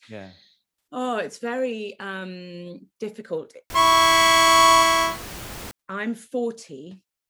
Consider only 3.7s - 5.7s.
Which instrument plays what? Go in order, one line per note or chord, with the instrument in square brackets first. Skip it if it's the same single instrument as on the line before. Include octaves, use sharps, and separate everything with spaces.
[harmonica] E4 C#6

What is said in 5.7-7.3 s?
i'm 40